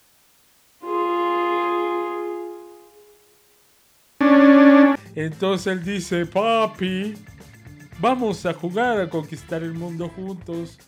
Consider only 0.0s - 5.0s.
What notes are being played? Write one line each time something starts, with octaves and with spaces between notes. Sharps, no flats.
F4 G#4
C#4 D4